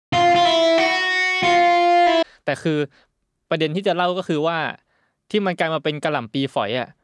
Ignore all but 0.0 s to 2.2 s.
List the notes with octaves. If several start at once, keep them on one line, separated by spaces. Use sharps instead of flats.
F4
F4
E4
F#4
F4
E4